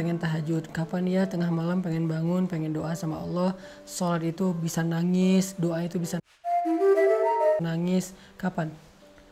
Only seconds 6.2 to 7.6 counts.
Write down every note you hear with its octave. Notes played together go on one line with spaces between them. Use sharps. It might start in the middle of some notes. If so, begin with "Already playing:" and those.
F5
E4
G4
E5
A4
A#5
D#5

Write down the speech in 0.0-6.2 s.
pengen tahajud. Kapan ya tengah malam pengen bangun pengen doa sama Allah. Sholat itu bisa nangis doa itu bisa